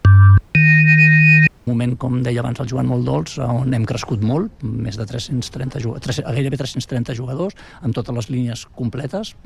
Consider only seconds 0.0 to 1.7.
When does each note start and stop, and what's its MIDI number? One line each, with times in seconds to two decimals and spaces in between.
0.05 0.37 43
0.55 1.47 51